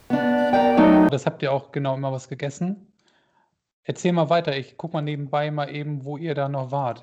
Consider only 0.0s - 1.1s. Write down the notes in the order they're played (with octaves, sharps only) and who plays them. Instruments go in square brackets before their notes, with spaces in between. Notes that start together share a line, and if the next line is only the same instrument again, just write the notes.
[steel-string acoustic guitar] B3 D4
A#4 C5 D5 G5
F#3 A3 D#4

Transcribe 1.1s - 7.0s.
Das habt ihr auch genau immer was gegessen. Erzähl mal weiter. Ich guck mal nebenbei mal eben, wo ihr da noch wart.